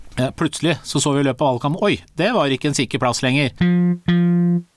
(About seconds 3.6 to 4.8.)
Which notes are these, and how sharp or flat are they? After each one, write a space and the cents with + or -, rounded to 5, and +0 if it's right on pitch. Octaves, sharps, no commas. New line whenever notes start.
F3 +20
F3 -5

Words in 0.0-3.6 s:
Plutselig så så vi i løpet av valgkampen oi, det var ikke en sikker plass lenger.